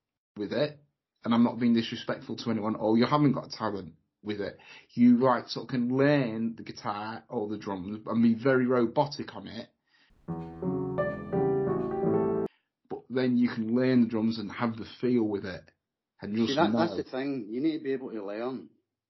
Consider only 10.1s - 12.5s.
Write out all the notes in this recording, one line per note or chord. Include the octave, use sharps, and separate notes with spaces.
E2
C#3 F#3
E1 D5
E2 C#3 G3 G4
A1 F#4
G4
A2 E3 G3
A4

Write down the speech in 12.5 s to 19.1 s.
but then you can learn the drums and have the feel with it. And just See, that, that's the thing. You need to be able to learn.